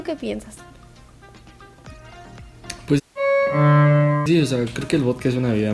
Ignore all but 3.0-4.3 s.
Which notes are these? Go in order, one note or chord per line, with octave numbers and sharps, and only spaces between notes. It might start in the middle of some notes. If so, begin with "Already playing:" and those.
C#5
D3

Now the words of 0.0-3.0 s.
qué piensas? Pues